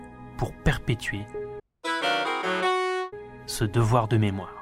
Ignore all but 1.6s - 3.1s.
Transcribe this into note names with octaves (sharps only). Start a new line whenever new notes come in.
E4 B4
D#3 F#3 C#4 D4 B4 F5
C4 E4 F#4 G#4 A#4
A2 F#3
F#4